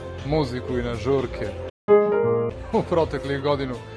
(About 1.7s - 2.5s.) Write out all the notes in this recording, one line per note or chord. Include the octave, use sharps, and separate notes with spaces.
G#3 G#4
G#3
A#4
A#2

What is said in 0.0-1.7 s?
muziku i na žurke